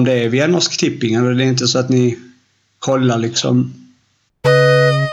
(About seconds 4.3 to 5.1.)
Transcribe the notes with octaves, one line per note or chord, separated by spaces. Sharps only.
C#3 B4 D#5